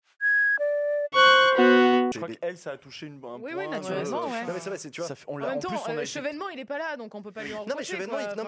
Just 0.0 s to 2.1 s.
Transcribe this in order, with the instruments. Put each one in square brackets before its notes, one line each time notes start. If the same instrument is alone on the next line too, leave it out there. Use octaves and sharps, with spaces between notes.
[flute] G#6
D5
[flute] C5 [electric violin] C#6 F#6
[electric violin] B3 F#4